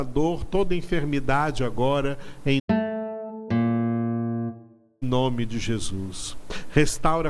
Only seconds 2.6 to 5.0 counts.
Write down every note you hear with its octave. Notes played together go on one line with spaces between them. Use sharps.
A3
A#2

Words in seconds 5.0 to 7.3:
nome de Jesus. Restaura